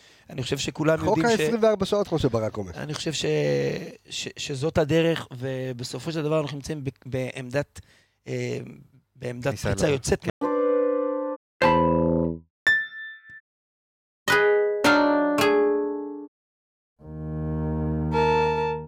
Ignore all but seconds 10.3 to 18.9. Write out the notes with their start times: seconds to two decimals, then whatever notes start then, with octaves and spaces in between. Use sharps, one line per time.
10.41 D4 B4 C5 D5
11.62 E2 C5 A5 B5
12.67 A6
14.28 G#4 B4 D#5
14.84 F#3 D4 D#4 F5
15.38 A3 G#4
17.03 D#2 D#3
18.13 A#4 A5